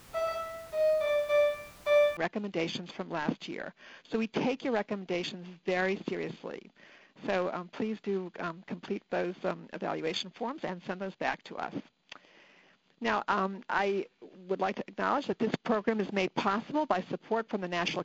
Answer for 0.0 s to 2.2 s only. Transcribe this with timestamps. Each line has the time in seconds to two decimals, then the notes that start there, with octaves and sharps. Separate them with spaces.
0.14 E5
0.72 D#5
1.01 D5
1.29 D5
1.86 D5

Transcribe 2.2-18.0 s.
recommendations from last year. So we take your recommendations very seriously. So um, please do um, complete those um, evaluation forms and send those back to us. Now, um, I would like to acknowledge that this program is made possible by support from the National